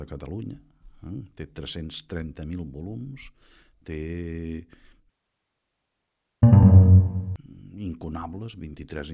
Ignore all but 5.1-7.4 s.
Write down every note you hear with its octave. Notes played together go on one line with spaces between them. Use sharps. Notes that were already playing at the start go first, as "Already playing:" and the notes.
A#2
G2
F#2